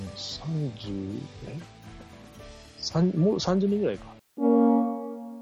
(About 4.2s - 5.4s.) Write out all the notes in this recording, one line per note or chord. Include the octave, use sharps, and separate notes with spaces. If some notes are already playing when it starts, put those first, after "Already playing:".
A#3 C#4